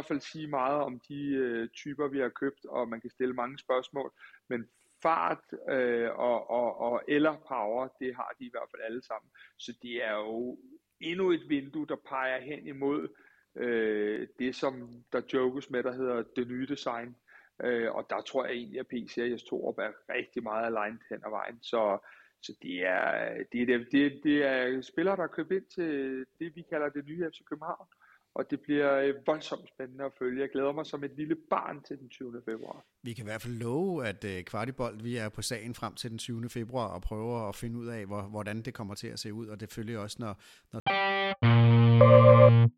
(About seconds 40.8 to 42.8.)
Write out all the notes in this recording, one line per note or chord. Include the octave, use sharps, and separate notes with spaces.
D5 G5
A#2
C5 D5